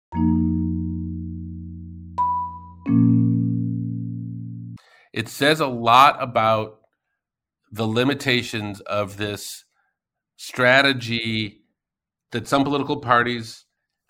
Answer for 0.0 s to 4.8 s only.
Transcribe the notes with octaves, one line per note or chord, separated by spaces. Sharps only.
F2 F3 A#3 D#4 A#5
B5
A#2 F3 A#3 C#4